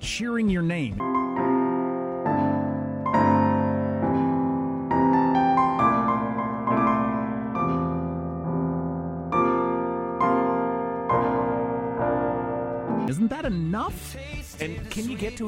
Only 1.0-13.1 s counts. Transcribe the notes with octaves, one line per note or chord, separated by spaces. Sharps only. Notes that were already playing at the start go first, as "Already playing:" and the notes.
Already playing: C3 F3 C4 E4 C6
C6
C3 F3 C4 E4 A#5
G2 D3 A3 C4 E4 A5
C6
G2 D3 A3 C4 E4 A#5
F2 C3 E3
F2 C3 E3 A#5
A5
G5
C6
C2 A#2 A3 E4 D6
C6
C6
C2 A#2 A3 E4 C6
D6
C6
E2 C3 F3 D6
E2 C3 F3
C3 F3 A#3 F4 D6
C3 F3 A#3 F4 C6
C2 A#2 F3 A#3 D4 C6
C2 A#2 F3 A#3 D4
C3 E3 A3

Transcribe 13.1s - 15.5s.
isn't that enough? And can you get to